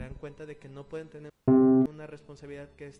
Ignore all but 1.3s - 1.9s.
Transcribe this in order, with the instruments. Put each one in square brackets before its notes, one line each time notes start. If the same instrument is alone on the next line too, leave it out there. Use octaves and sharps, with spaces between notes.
[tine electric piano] C3